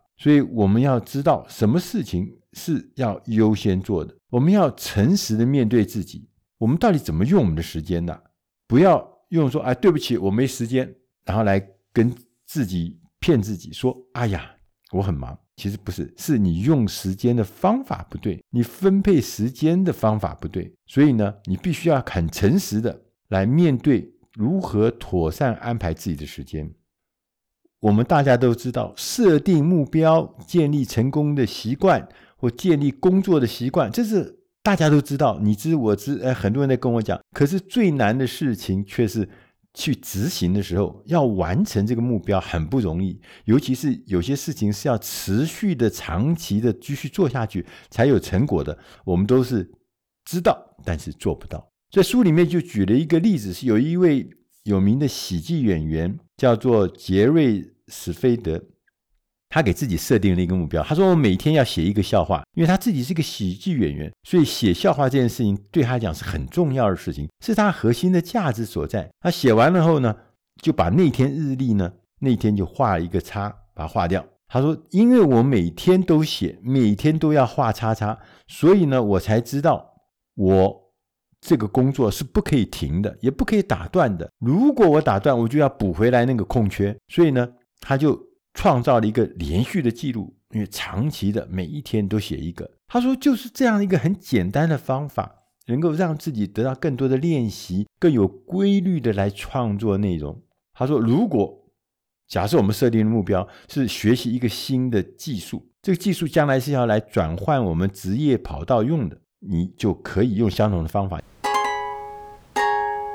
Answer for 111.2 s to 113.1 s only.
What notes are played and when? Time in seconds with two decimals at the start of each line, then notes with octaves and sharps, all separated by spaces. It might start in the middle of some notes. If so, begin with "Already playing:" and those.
111.44 G#4 C#5 B5
111.54 C6
111.64 B5
112.56 G#4 C#5 A#5